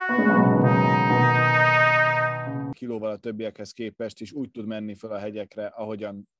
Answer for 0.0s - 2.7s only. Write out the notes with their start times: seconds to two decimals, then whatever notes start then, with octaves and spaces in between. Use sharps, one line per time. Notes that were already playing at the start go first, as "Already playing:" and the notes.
Already playing: F#4
0.09 B3
0.18 G#3 C#4
0.30 F#3 B3
0.37 B2
0.41 C#3
0.52 B2 D#3
0.64 C#3 F#3 D#4
1.09 B2 D#3
2.46 C#3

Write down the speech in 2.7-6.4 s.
kilóval a többiekhez képest is úgy tud menni fel a hegyekre, ahogyan